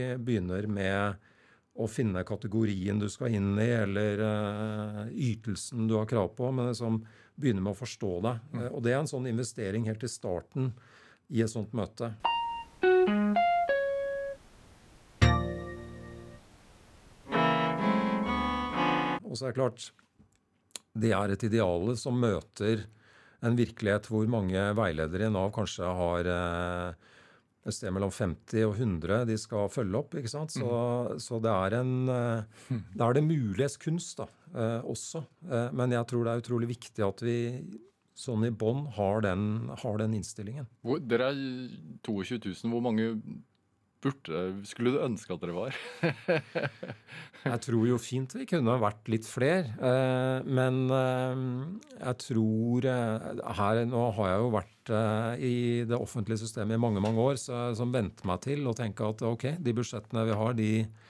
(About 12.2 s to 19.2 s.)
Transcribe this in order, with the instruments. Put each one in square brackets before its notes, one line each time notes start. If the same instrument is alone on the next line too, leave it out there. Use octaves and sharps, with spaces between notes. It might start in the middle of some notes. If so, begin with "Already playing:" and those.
[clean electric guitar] A#5
F#4
G#3
F5
C#5
[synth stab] D#2 A#2 F3 D5 A#6
[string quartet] C#3 E3 A#3
F#3 G#3 A3 C4 E4
D2 B3 C#6
D3 F3 B3 C#4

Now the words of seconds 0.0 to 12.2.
begynner med å finne kategorien du skal inn i, eller uh, ytelsen du har krav på, men liksom begynner med å forstå deg. Mm. Eh, og det er en sånn investering helt i starten i et sånt møte.